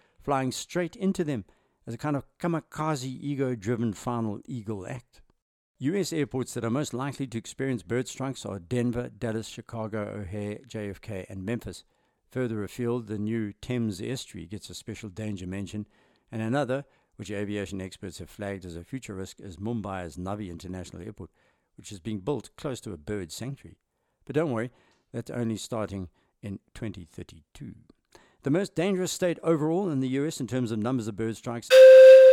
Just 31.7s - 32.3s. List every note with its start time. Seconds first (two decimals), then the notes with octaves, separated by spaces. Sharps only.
31.71 C5